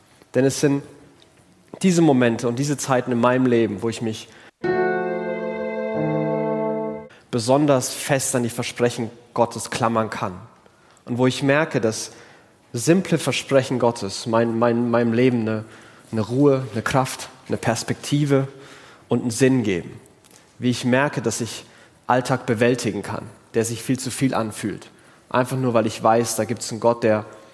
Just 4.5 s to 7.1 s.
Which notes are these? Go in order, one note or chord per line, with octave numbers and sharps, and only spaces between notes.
F3 A3 F#4 C5
D#3